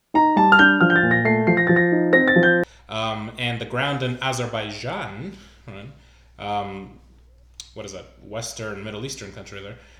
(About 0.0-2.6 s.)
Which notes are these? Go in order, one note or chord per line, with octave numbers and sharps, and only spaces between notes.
D#4 A#5
G3 A5
F6
D4 G6
F3 F6
G6
A6
A#2
A#6
A3 C7
F3 C7
A#6
F3 A6
A#6
D#4
C4 A#6
A6
F3
G6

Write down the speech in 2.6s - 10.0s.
Um, and the ground in Azerbaijan, right? Um, what is that? Western Middle Eastern country there.